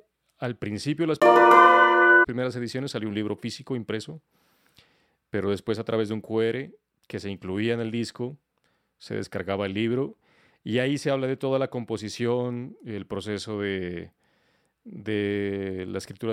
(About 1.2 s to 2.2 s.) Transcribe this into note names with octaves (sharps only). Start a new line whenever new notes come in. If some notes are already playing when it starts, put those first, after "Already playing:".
A#3 F4 D5
B4
B4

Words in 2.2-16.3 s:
primeras ediciones, salió un libro físico impreso, pero después a través de un QR que se incluía en el disco, se descargaba el libro y ahí se habla de toda la composición, el proceso de, de la escritura